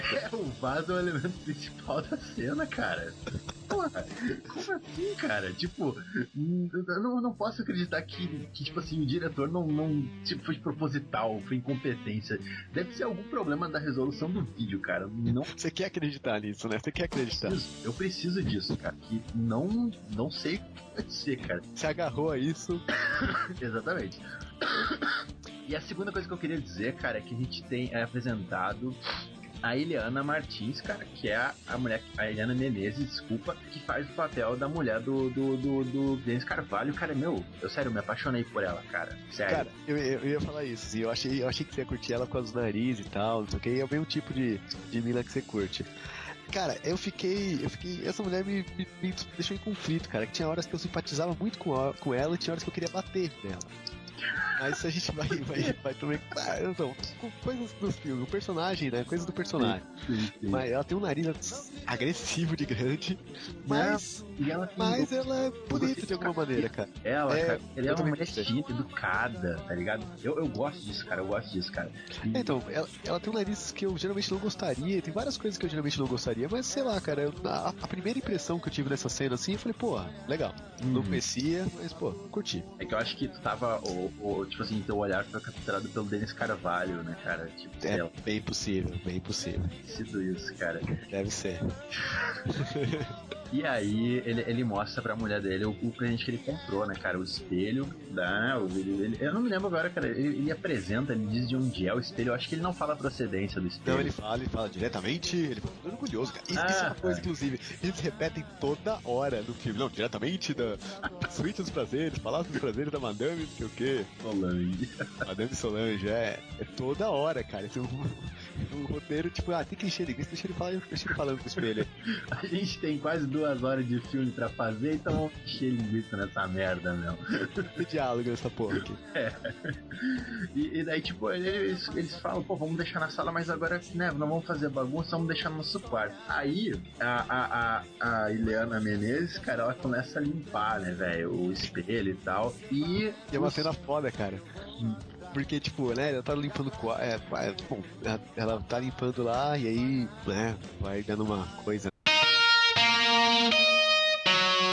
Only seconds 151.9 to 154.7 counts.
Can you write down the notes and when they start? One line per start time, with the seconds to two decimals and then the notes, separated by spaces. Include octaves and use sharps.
152.08 D#4
152.23 A#4
152.78 A#3
153.52 D#5
154.27 F#3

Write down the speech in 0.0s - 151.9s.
É, o vaso é o elemento principal da cena, cara. Porra, como assim, cara? Tipo, eu não, não posso acreditar que, que, tipo assim, o diretor não, não tipo, foi proposital, foi incompetência. Deve ser algum problema da resolução do vídeo, cara. Não Você quer acreditar nisso, né? Você quer acreditar. preciso, eu preciso disso, cara. Que não, não sei o que pode ser, cara. Você agarrou a isso. Exatamente. E a segunda coisa que eu queria dizer, cara, é que a gente tem é apresentado a Eliana Martins, cara, que é a, a mulher, a Eliana Menezes, desculpa, que faz o papel da mulher do, do, do, do Denis Carvalho. Cara, meu, eu sério, me apaixonei por ela, cara. Sério. Cara, eu, eu, ia falar isso, assim, eu achei, eu achei que você ia curtir ela por causa do nariz e tal, não sei o que, e é o tipo de, de mina que você curte. Cara, eu fiquei. Eu fiquei. Essa mulher me, me- me deixou em conflito, cara. Que tinha horas que eu simpatizava muito com, a- com ela e tinha horas que eu queria bater nela. Mas a gente vai, vai, vai também. Ah, então, com coisas do filme, o personagem, né? Coisas do personagem. Sim, sim. Mas ela tem um nariz agressivo de grande, mas, E ela mas ela é bonita de alguma maneira, cara. Ela, É, cara, ela é uma mulher fina, educada, tá ligado? Eu, eu gosto disso, cara, eu gosto disso, cara. E- Então, ela, ela tem um nariz que eu geralmente não gostaria, tem várias coisas que eu geralmente não gostaria, mas sei lá, cara, eu- a, a primeira impressão que eu tive nessa cena assim, eu falei, pô, legal. Não Uhum. conhecia, mas pô, curti. É que eu acho que tu tava, o- tipo assim, teu olhar foi capturado pelo Denis Carvalho, né, cara? Tipo, É bem possível, bem possível. sido isso, cara. Deve ser. E aí ele, ele mostra pra mulher dele o, o presente que ele comprou, né, cara? O espelho, da, o, ele, eu não me lembro agora, cara. Ele, ele apresenta, ele diz de onde é o espelho. Eu acho que ele não fala a procedência do espelho. Não, ele fala, ele fala diretamente, ele fala todo orgulhoso, cara. Isso, isso é uma Ah, coisa, tá. inclusive, eles repetem toda hora no filme. Não, diretamente da Suíte dos Prazeres, Palácio dos Prazeres da Madame, não sei o quê. Solange. Madame Solange, é, é toda hora, cara. Um, um roteiro, tipo, ah, tem clichê linguista, deixa ele, falar, deixa ele falando com o espelho. A gente tem quase duas horas de filme pra fazer, então vamos encher linguiça nessa merda, meu. Tem diálogo nessa porra aqui. E, e daí, tipo, eles, eles falam, pô, vamos deixar na sala, mas agora, né, não vamos fazer bagunça, vamos deixar no nosso quarto. Aí, a, a, a, a Ileana Menezes, cara, ela começa a limpar, né, velho, o espelho e tal. E. E é uma os- cena foda, cara. Porque, tipo, né, ela tá limpando. É, é, bom, ela, ela tá limpando lá e aí, né, vai dando uma coisa